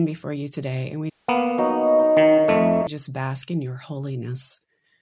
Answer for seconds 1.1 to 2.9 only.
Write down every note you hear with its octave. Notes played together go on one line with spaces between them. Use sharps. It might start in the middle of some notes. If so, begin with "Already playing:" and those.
A#3 B3
F#3 D#4
D#4
D#3
F2 A3